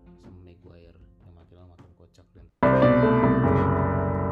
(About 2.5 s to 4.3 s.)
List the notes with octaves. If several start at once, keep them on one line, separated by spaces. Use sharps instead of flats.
C2 D5
C5
B2 D5
A3
C2
F#1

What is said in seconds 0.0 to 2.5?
sama Maguire yang makin lama makin kocak. Dan